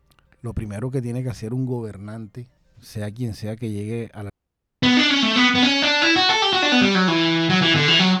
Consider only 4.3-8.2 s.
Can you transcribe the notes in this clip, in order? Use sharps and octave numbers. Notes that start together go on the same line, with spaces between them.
B3
D4
C#4
A3
B3
B3
C#4
D4
E4
F#4
A4
G4
F#4
D4
B3
G3
F#3
E3
F#3
E3
D3
E3
F#3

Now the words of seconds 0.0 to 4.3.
Lo primero que tiene que hacer un gobernante, sea quien sea que llegue a la